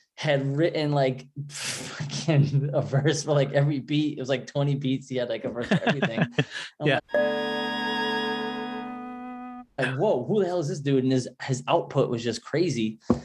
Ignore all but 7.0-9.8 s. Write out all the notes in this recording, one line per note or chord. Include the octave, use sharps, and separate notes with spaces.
D3 A3 B3 D5 A#5 G#6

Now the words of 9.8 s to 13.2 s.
like, whoa, who the hell is this dude? And his his output was just crazy.